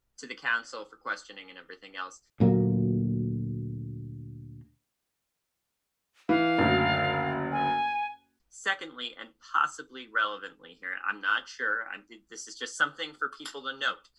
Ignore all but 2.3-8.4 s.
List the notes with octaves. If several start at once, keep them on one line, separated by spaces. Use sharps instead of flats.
D2 A#2 F#3 A#3
E3 F5
F#1 D2
G#5